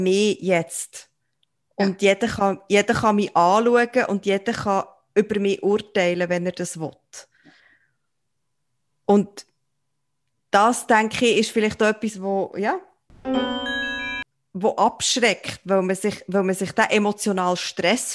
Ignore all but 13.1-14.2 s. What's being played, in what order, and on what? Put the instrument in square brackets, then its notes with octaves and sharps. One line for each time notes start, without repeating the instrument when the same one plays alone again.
[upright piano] C4
[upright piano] B3 C#4 [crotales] G7
[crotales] G7
G#6
E7
D7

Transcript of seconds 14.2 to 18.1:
wo abschreckt, weil man sich, weil man sich den emotionalen Stress